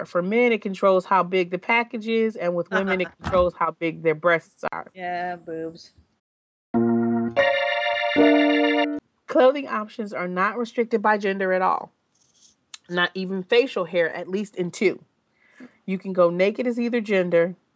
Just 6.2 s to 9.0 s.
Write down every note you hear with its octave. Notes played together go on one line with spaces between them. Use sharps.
A#2 A#3
C#5 D5 F5 A#5 A#6
D4 A#4 E5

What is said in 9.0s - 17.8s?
Clothing options are not restricted by gender at all, not even facial hair, at least in two. You can go naked as either gender,